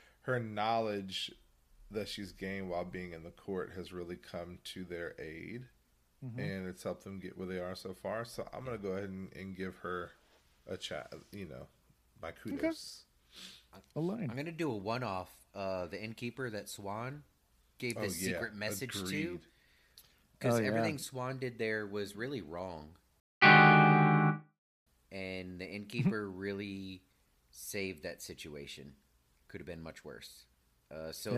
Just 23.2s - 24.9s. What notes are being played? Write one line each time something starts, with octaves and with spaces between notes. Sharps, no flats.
D3 D#3 G#3 F#4 G4